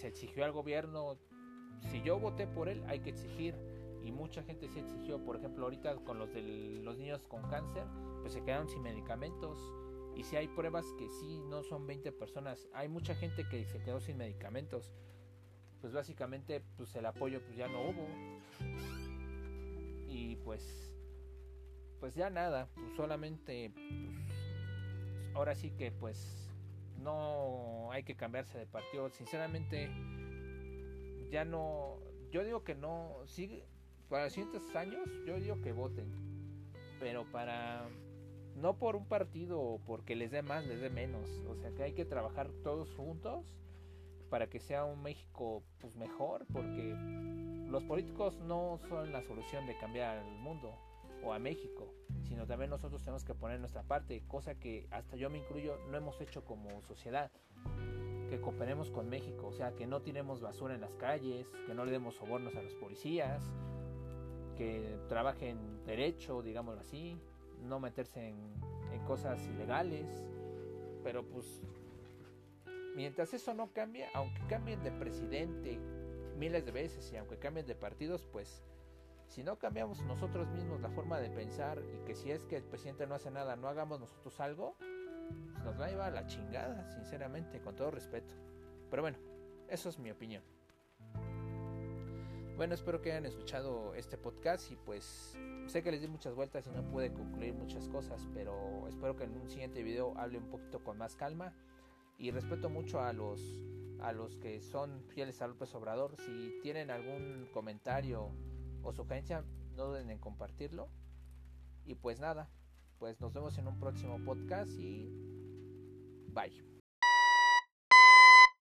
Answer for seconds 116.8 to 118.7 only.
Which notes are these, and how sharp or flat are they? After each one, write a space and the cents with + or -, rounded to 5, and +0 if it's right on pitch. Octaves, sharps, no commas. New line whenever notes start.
B5 -30
B5 +40